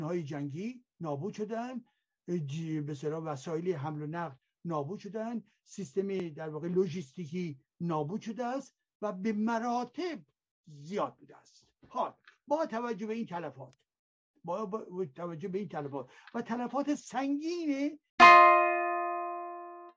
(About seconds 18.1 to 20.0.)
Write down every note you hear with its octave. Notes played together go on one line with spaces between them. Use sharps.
F4 D#5 C6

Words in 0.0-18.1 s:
های جنگی نابود شدن به وسایل حمل و نقل نابود شدن سیستم در واقع لوجستیکی نابود شده است و به مراتب زیاد بوده است. حال با توجه به این تلفات با, توجه به این تلفات و تلفات سنگین